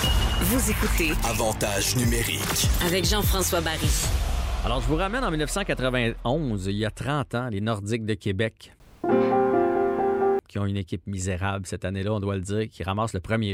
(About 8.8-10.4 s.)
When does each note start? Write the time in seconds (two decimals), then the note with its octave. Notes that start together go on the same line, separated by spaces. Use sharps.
9.04 F4
9.09 A#2 G3 C4 G4
9.31 G4
9.53 F4
9.75 G4
9.98 G4
10.21 G4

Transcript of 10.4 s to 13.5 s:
qui ont une équipe misérable cette année-là, on doit le dire, qui ramassent le premier